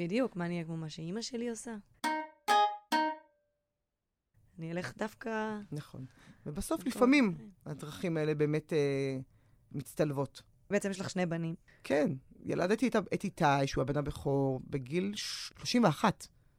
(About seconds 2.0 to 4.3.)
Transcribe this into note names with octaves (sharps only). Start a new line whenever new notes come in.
D#4
G#4 D#5 G#5
D#4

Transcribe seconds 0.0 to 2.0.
בדיוק, מה אני אהיה כמו מה שאימא שלי עושה?